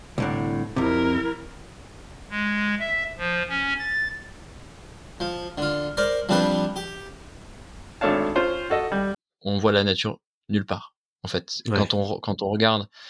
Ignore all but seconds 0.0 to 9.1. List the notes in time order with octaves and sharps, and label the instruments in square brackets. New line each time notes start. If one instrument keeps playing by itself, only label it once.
[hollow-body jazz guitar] C2 A2 D3
[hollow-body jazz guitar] F2 C3 [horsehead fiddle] E4 A#4
[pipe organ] G#3
E5
F3
C#4
A6
[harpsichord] F3
D3 F4
A#4 C5 D5
F3 G3 C4 D4 G4 B4
G4
[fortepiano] G#1 A3 D4 C#5 F5 A5
C#4 F4 C5
F#4 A4 D#5
G3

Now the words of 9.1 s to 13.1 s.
on voit la nature nulle part. En fait, quand on quand on regarde,